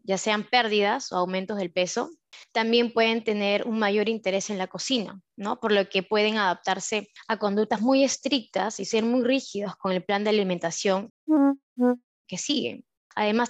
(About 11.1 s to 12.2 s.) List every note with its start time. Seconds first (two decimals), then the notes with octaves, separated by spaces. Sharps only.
11.28 D#4
11.37 C#4
11.78 B3